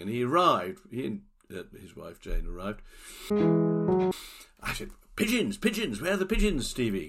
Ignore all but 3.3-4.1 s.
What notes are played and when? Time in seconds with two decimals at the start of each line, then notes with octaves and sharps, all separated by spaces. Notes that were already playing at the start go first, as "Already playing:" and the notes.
Already playing: G#3
3.40 E3
3.88 F#3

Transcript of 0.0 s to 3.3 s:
And he arrived. He and uh, his wife Jane arrived.